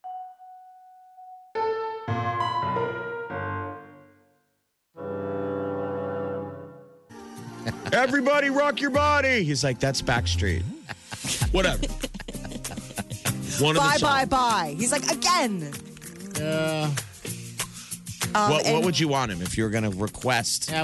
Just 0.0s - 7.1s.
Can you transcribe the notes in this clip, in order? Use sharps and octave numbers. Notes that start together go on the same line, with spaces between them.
F#5
A4
A#2
B5
B1
A#4
G1
G2 C#3 E3